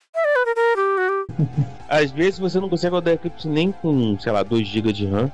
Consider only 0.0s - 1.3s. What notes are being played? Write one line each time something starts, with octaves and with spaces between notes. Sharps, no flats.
E5
D5
B4
A#4
A#4
G4
F#4
G4